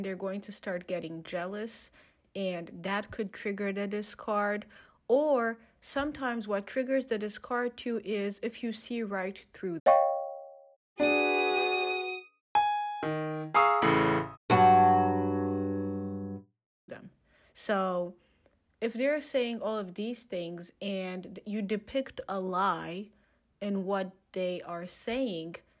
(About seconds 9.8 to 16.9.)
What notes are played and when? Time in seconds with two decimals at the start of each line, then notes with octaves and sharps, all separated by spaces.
9.86 C#5 D#5 F5 G5 C#6
11.00 D4 F#4 G#4 B4 D#6
12.55 G#5
13.03 D#3
13.54 G#4 F5 A#5 C#6 D#6 E6
13.82 A1 A2 C#3
14.50 G2 F#3 F#4